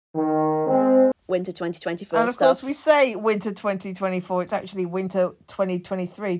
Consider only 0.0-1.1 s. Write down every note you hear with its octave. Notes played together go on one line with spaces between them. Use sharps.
D#3
G#3 C4